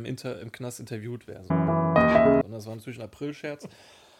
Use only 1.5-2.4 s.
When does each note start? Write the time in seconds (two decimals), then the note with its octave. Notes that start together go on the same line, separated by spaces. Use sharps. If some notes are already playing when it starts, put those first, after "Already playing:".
Already playing: F#2 E3
1.68 E3
1.96 D#2 D#5
2.15 E5
2.25 C#3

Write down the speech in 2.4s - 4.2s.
Und das war natürlich ein April-Scherz.